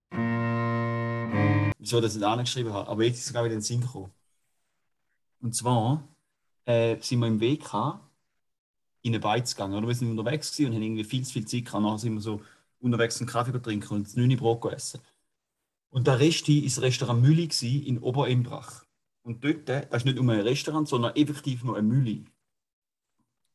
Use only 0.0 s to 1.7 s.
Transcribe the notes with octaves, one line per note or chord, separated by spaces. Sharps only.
A#2
G#2 D3